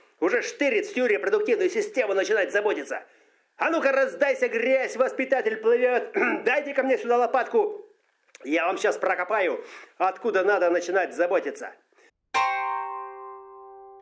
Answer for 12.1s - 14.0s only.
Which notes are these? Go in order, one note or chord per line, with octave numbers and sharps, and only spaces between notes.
G4 C5 A#5 C#6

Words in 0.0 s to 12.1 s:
Уже штырит всю репродуктивную систему начинать заботиться. А ну-ка раздайся, грязь, воспитатель плывет. Дайте ко мне сюда лопатку. Я вам сейчас прокопаю, откуда надо начинать заботиться.